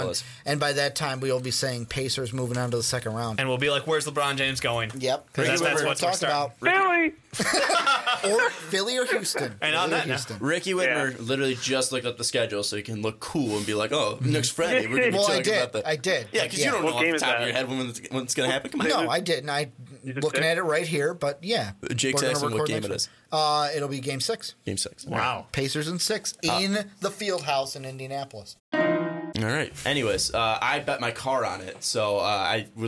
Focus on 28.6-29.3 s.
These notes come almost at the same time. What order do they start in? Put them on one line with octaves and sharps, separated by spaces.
D#4 F3 E3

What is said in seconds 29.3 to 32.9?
All right. Anyways, uh, I bet my car on it, so uh, I would.